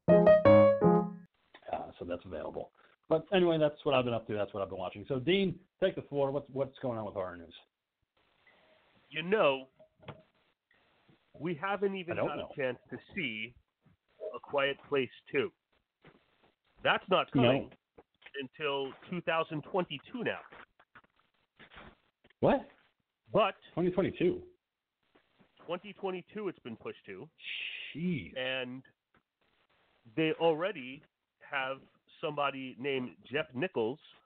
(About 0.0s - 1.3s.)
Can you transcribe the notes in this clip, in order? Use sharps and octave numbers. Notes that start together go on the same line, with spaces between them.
F3 G#3 D#5
D#5
G#2 C#5
F3 G#3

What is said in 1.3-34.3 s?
Uh, so that's available. But anyway, that's what I've been up to. That's what I've been watching. So Dean, take the floor. What's what's going on with horror news? You know, we haven't even had know. a chance to see A Quiet Place 2. That's not coming until 2022 now. What? But 2022. 2022 it's been pushed to, Jeez. and they already have somebody named Jeff Nichols